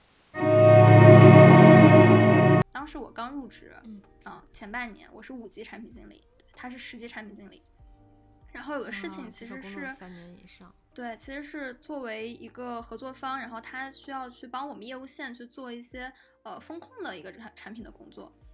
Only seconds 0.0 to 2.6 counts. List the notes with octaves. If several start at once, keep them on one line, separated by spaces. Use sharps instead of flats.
A2 C#3 F3 D#4 F#4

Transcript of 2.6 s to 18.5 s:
当时我刚入职，嗯，啊、前半年我是五级产品经理，对他是十级产品经理。然后有个事情啊其实是，三年以上。对，其实是作为一个合作方，然后他需要去帮我们业务线去做一些呃风控的一个产产品的工作。